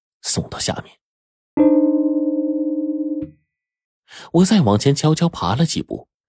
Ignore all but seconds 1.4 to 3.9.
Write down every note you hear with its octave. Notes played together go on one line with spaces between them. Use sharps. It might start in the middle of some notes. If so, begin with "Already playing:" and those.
D4 D#4 C5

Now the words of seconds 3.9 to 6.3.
我再往前悄悄爬了几步，